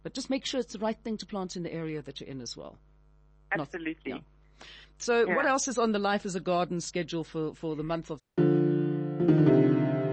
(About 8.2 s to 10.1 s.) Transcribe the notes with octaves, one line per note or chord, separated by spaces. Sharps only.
D3 F3
F3
D#3
D3
C3 D#3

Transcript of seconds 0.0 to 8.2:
But just make sure it's the right thing to plant in the area that you're in as well. Not- Absolutely. yeah. So Yeah. what else is on the Life is a Garden schedule for, for the month of